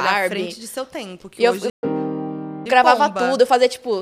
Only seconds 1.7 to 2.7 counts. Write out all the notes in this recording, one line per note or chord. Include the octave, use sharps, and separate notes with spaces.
D#3 G3 C4 G4 A#4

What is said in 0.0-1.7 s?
à Barbie. frente de seu tempo. Que E eu, eu